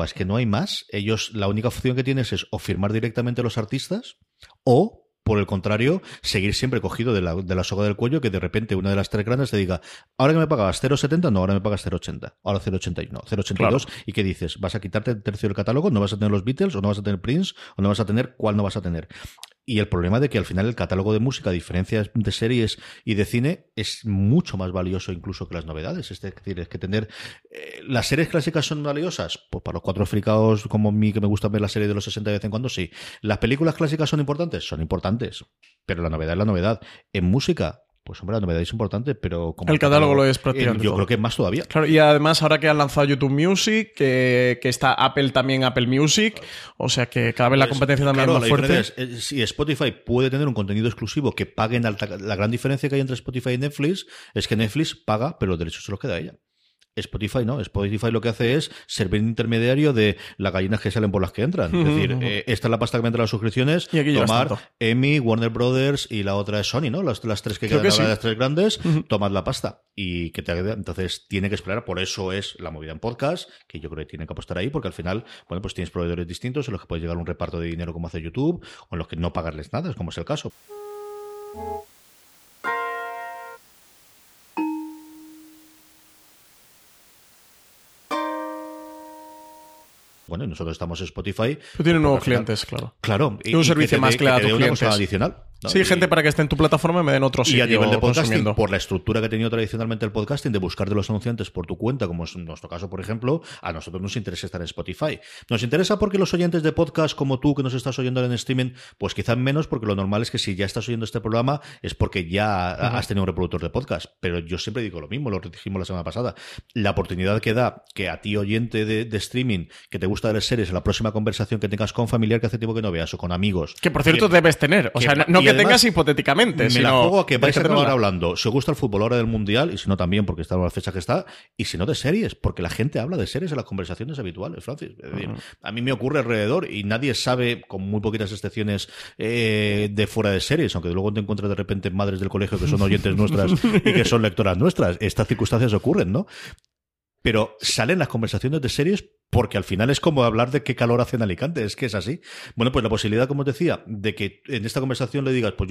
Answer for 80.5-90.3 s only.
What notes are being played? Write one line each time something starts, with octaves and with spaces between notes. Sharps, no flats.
G#4
E2 A3 G#4
A#4 C5 F5
D#4 A#5
D#4 C5 D5 D6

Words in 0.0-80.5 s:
Es que no hay más. Ellos, la única opción que tienes es o firmar directamente a los artistas o por el contrario, seguir siempre cogido de la, de la soga del cuello que de repente una de las tres grandes te diga, ahora que me pagabas 0,70, no, ahora me pagas 0,80, ahora 0,80 no, 0,82 y que dices, vas a quitarte el tercio del catálogo, no vas a tener los Beatles o no vas a tener Prince o no vas a tener cuál no vas a tener. Y el problema de que al final el catálogo de música, a diferencia de series y de cine, es mucho más valioso incluso que las novedades. Es decir, es que tener. Eh, ¿Las series clásicas son valiosas? Pues para los cuatro fricados como mí, que me gusta ver la serie de los 60 de vez en cuando, sí. ¿Las películas clásicas son importantes? Son importantes. Pero la novedad es la novedad. En música, pues hombre, la novedad es importante, pero como el catálogo lo es prácticamente. yo creo que más todavía. Claro, y además ahora que han lanzado YouTube Music, que, que está Apple también Apple Music, o sea que cada vez la pues, competencia también es más fuerte. Eh, si Spotify puede tener un contenido exclusivo que paguen alta, la gran diferencia que hay entre Spotify y Netflix es que Netflix paga, pero los derechos se los queda a ella. Spotify no, Spotify lo que hace es servir intermediario de las gallinas que salen por las que entran. Es decir, eh, esta es la pasta que me entra las suscripciones, y tomar Emmy, Warner Brothers y la otra es Sony, ¿no? Las, las tres que quedan las tres grandes, tomad la pasta. Y que te entonces tiene que esperar, por eso es la movida en podcast, que yo creo que tiene que apostar ahí, porque al final, bueno, pues tienes proveedores distintos en los que puedes llegar a un reparto de dinero como hace YouTube, o en los que no pagarles nada, como es el caso.